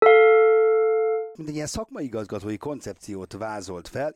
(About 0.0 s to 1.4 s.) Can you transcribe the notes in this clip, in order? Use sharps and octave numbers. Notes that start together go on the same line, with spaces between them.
A4 F5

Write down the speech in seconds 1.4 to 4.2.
mint egy ilyen szakmai igazgatói koncepciót vázolt fel,